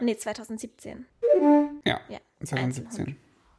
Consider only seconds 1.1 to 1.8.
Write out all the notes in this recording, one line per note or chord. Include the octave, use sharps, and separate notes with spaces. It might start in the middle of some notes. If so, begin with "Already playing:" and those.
A#4
D5
F#4
D4